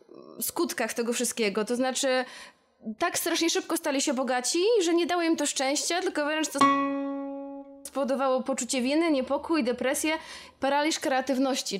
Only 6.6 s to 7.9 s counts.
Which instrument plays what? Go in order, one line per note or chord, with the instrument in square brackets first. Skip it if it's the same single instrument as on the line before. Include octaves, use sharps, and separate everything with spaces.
[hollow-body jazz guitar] C#4 [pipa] C#6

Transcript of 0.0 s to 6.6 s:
skutkach tego wszystkiego. To znaczy, tak strasznie szybko stali się bogaci, że nie dało im to szczęścia, tylko wręcz to